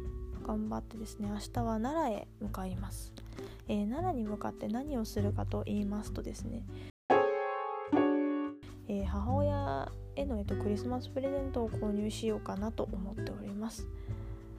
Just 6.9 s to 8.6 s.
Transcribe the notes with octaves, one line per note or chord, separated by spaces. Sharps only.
G#4 A4 C5 C#5 G5 G#5
D4 F#4 G#4 C#5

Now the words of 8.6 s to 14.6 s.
えー、母親への、えと、クリスマスプレゼントを購入しようかなと思っております、